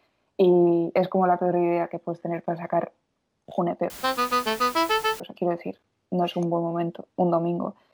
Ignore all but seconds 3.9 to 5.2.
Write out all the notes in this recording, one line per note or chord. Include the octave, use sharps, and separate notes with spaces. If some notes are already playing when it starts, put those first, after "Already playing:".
C4
B3
B3
A3
B3
E4
A4
A4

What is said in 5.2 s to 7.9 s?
O sea, quiero decir, no es un buen momento, un domingo,